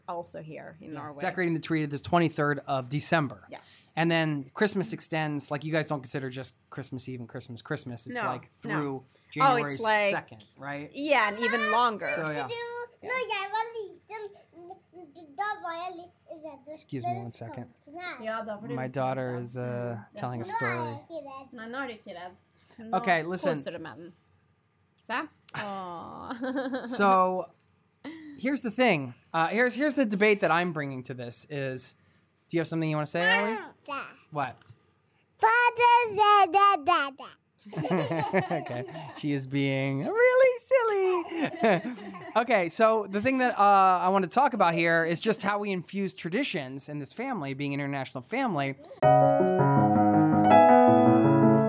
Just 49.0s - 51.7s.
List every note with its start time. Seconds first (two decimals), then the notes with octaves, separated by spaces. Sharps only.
49.02 C#3 D#5 F#5
49.21 C#4
49.40 F#3
49.59 C#3
49.77 G#2
49.95 G#2
50.13 D#3
50.32 G#2
50.44 F#5
50.50 B3 E5 G#5
50.69 B3
50.87 A2
51.06 A2
51.24 C#3
51.42 A3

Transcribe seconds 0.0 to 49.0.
Also here in Norway. decorating the tree to the twenty third of December. Yeah. And then Christmas extends. Like you guys don't consider just Christmas Eve and Christmas Christmas. It's No, like no. through Oh, January it's like- second, right? Yeah, and even longer. So yeah. Du, når jeg var liten, da var jeg litt redd. Excuse me one second. Ja, da får du- My daughter is uh, telling a story. jeg ikke redd. Nei, nå du ikke redd. Nå Okay, listen. koser du med den. Se? Åh. So here's the thing. Uh, here's here's the debate that I'm bringing to this. Is do you have something you want to say, Ellie? What? Okay. She is being really silly. okay, so the thing that uh, I want to talk about here is just how we infuse traditions in this family, being an international family.